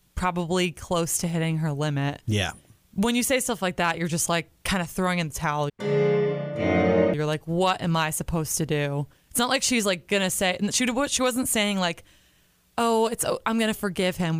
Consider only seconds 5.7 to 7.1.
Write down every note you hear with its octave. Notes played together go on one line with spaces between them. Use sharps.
D3 E3 F3 G#3 D4
F#2 A2 F3 D#4 D5